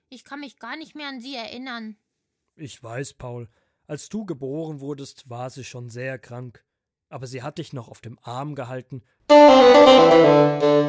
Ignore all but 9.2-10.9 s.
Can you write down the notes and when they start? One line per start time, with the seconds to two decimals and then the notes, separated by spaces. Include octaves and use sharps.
9.30 D4
9.49 C4
9.61 B3
9.74 D4
9.86 C4
9.99 E3
10.11 E3
10.24 D3
10.61 D3